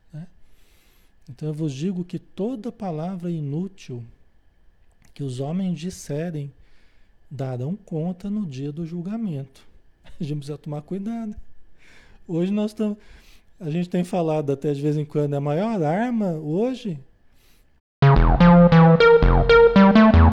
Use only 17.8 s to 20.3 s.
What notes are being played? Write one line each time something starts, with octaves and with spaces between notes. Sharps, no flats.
C#3
E1
F3
E3
A#4
F1
A#4
G3
A3
E2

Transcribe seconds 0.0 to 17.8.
Né? Então eu vos digo que toda palavra inútil que os homens disserem darão conta no dia do julgamento. A gente precisa tomar cuidado. Hoje nós estamos a gente tem falado até de vez em quando, a maior arma hoje